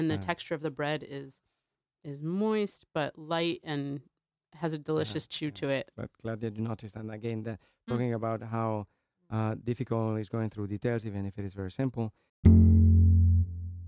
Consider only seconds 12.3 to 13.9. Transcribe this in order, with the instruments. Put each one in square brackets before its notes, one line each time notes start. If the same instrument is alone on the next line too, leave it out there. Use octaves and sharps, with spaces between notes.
[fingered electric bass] F2 A3